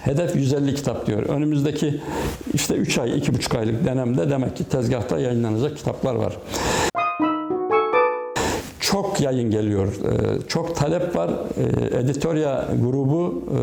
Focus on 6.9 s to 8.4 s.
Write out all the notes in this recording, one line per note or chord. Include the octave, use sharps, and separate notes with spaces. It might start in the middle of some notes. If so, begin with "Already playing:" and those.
F5 C6 D#6
D#4 B5 E6
F#4
A4 G#5 C#6 E6
B4 A5 D6 D#6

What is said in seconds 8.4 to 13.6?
Çok yayın geliyor. Ee, Çok talep var. Ee, Editörya grubu